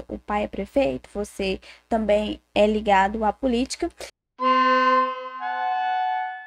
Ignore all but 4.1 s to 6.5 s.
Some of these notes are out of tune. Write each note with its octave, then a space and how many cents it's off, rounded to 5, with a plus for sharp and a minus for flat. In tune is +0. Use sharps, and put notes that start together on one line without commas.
C4 -40 C5 -25 C6 -10
F#5 +0 A5 -30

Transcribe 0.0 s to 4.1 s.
O pai é prefeito, você também é ligado à política.